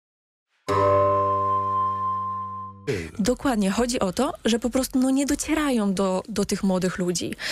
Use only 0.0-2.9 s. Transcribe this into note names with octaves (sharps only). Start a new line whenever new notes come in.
G2 C6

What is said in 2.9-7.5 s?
Dokładnie. Chodzi o to, że po prostu no, nie docierają do, do tych młodych ludzi.